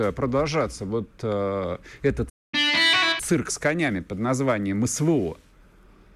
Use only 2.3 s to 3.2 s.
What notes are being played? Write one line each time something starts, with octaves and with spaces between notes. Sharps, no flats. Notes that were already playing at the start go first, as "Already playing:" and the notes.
D4
E4
F#4
E4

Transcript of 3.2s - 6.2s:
цирк с конями под названием СВО?